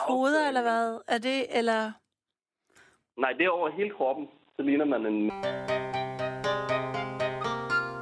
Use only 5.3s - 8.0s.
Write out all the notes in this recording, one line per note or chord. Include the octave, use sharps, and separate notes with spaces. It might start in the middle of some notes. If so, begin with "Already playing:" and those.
Already playing: G3
C3 D5
C3 D#5
C3 G5
C3 D#5
G#3 D5
C3 D#5
G#3 F5
C3 D#5
D#6
A#3 D6
F4 F6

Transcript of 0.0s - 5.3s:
hoveder, eller hvad? Er det, eller... Nej, det er over hele kroppen. Så ligner man en,